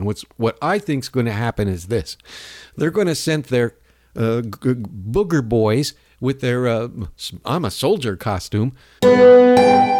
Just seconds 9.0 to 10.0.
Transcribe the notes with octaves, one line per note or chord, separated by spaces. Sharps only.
B3
G5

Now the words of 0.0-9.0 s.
What's what I think is going to happen is this: they're going to send their uh, g- booger boys with their uh, I'm a soldier costume